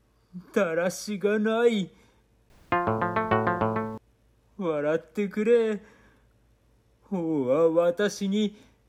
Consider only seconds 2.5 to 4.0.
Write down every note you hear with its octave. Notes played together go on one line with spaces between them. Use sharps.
F3 F4
A2
F3
A3
A2 F#4
F3
A2
A3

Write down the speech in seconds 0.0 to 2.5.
だらしがない。